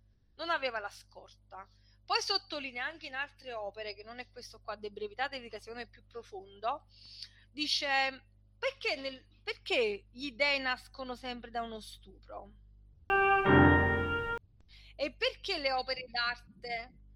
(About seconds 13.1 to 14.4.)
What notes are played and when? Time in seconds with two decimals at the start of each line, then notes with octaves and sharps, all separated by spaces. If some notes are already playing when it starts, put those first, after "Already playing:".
Already playing: G4
13.45 F1 F2 D3 G3 A#4